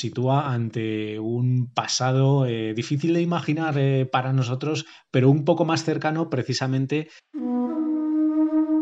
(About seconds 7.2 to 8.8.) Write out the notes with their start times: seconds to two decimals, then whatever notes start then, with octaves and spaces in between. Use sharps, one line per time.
7.34 D#4
7.38 B3
7.68 E4
7.73 D#4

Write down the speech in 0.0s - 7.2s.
sitúa ante un pasado eh, difícil de imaginar eh, para nosotros, pero un poco más cercano precisamente